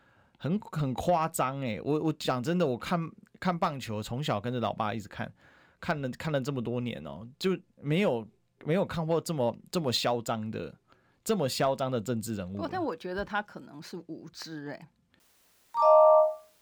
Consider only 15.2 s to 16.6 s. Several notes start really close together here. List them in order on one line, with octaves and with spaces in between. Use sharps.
A#5 D6 A5 D#5 F5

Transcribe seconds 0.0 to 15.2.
很很夸张哎。我我讲真的，我看看棒球，从小跟着老爸一直看，看了看了这么多年哦，就没有没有看过这么这么嚣张的。这么嚣张的政治人物，不，但我觉得他可能是无知哎、欸。